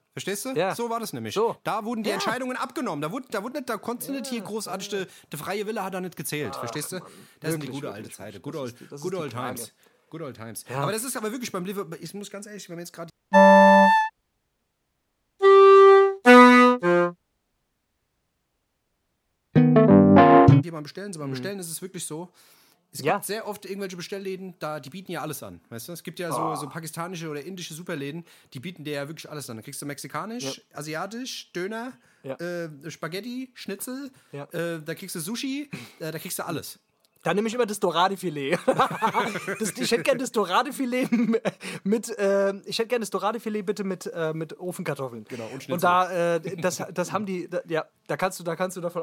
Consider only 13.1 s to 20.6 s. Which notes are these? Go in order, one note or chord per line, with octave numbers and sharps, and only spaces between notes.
G3 A5
G4
B3
F3
D#3 B3
A3
G2 G3
C#4 F4 A#4
B2 D3 C#4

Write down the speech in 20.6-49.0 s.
hier beim Bestellen sind, beim Bestellen ist es wirklich so, es Mhm. Ja. gibt sehr oft irgendwelche Bestellläden, da, die bieten ja alles an. Weißt du? Es gibt ja so, Ah. so pakistanische oder indische Superläden, die bieten dir ja wirklich alles an. Da kriegst du mexikanisch, asiatisch, Döner, Ja. äh, Spaghetti, Schnitzel, Ja. äh, da kriegst du Sushi, äh, da kriegst du alles. Dann nehme ich immer das Doradefilet. das, ich hätte gerne das Doradefilet mit, äh, ich hätte gerne das Doradefilet bitte mit, äh, mit Ofenkartoffeln. Genau, und Und Schnitzel. da, äh, das, das haben die, da, ja, da kannst du, da kannst du davon